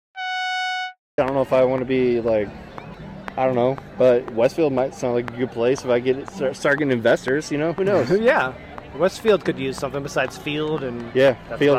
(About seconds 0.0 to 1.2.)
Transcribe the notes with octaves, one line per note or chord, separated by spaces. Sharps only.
F#5